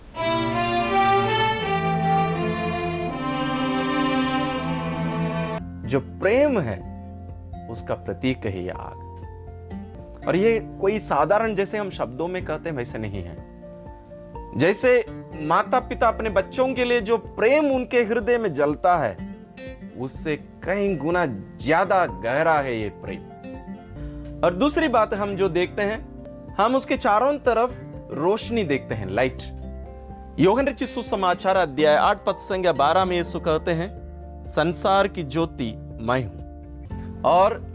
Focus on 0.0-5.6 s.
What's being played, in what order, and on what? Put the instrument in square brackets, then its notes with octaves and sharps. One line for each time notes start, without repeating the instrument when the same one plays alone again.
[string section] C2 A#2 G3 E4
F4
G4
A4
F2 E3 A3 G4
G4
F4
E2 D3 G3 C4
E2 E3 A3